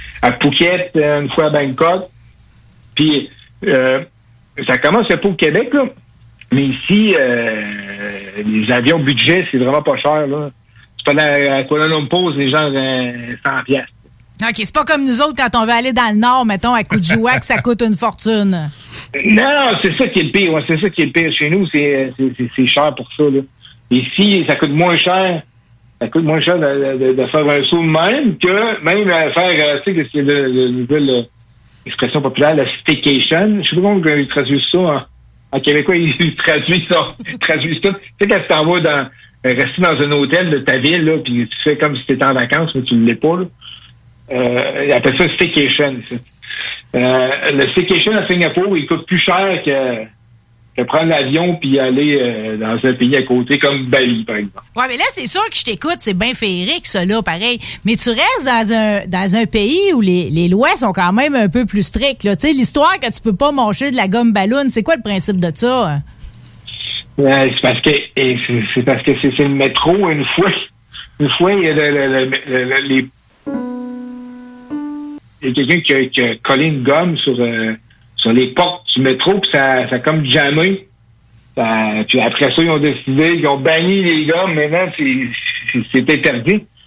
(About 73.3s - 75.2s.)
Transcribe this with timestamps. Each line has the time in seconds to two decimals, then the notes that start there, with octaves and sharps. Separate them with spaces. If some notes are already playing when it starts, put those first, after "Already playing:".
73.47 C#4
73.54 B3
74.70 D4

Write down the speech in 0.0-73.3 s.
à Phuket, une fois à Bangkok. Puis, euh, ça commence pas au Québec, là. Mais ici, euh, les avions budget, c'est vraiment pas cher, là. C'est pas dans- à Kuala Lumpur, c'est genre euh, 100 piastres. OK, c'est pas comme nous autres quand on veut aller dans le nord, mettons, à Coudjouac, ça coûte une fortune. Non, c'est ça qui est le pire. ouais, c'est ça qui est le pire. Chez nous, c'est, c'est, c'est- c'est cher pour ça. Là. Ici, ça coûte moins cher. Ça coûte moins cher de, de- de faire un saut même que même euh, faire, euh, tu sais, que c'est le, le, nouvelle euh, expression populaire, la staycation. Je sais pas comment ils traduisent ça en, en québécois. Ils traduisent ça. Traduisent ça. Tu sais, quand tu t'en vas dans, euh, rester dans un hôtel de ta ville, là, puis tu fais comme si tu étais en vacances, mais tu ne l'es pas. Là. Euh, ils appellent ça staycation. ça. Euh, le staycation à Singapour, il coûte plus cher que, que prendre l'avion puis aller euh, dans un pays à côté comme Bali, par exemple. Ouais, mais là, c'est sûr que je t'écoute, c'est bien féerique, ça, là, pareil. Mais tu restes dans un, dans un pays où les, les lois sont quand même un peu plus strictes, là. Tu sais, l'histoire que tu peux pas manger de la gomme ballon, c'est quoi le principe de ça? Euh, c'est parce que c'est, parce que c'est, le métro une fois. Une fois, il y a, le- le-